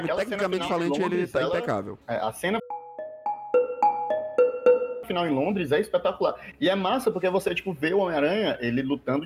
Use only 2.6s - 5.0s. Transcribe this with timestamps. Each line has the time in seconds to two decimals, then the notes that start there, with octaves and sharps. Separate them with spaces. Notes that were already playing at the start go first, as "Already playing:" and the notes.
Already playing: B4
2.70 G#5
2.99 D#5
3.26 G#5
3.54 B4
3.83 G#5
4.10 D#5
4.38 B4
4.66 B4